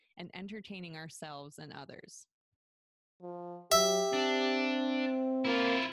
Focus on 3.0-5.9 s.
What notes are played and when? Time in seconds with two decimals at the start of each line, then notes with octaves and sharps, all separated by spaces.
3.22 F3
3.72 F#3 G4 E5
4.13 C4 D4
5.45 A#3 E4 F4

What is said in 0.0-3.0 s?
and entertaining ourselves and others.